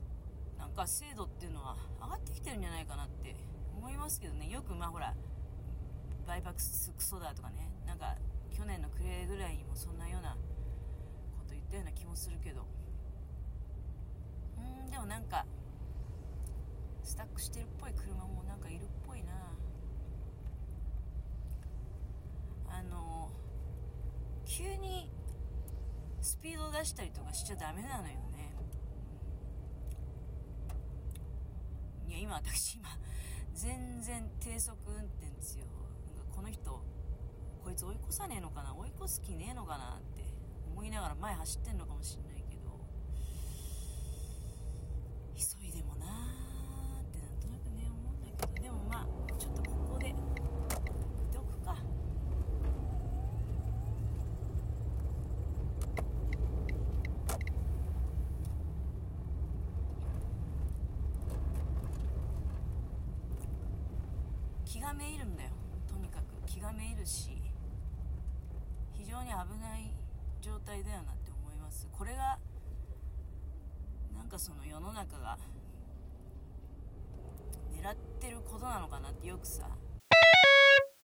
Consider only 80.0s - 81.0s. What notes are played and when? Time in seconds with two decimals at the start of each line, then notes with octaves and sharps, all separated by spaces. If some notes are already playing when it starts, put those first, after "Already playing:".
80.13 E5
80.23 E5
80.33 F#5
80.44 C#5